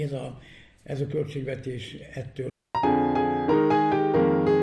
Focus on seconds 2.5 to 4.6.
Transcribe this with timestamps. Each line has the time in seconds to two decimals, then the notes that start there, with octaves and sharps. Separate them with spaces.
2.75 A#5
2.83 F2 D3 F3 G#4 G#5
3.15 G#4 G#5
3.48 D#3 G#3 D#4 A#4 A#5
3.70 G#4 G#5
3.92 G4 G5
4.14 F2 D#3 G#3 A#3 A#4
4.47 G#4